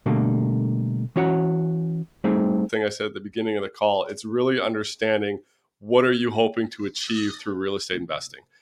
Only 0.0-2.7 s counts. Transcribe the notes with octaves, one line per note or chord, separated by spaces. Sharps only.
B2 D3 G3 A3 A#3
E3 C#4 F#4 C#5 F#5
G3 A3 C4 D#4 G#4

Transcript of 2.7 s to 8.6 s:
thing I said at the beginning of the call. It's really understanding what are you hoping to achieve through real estate investing.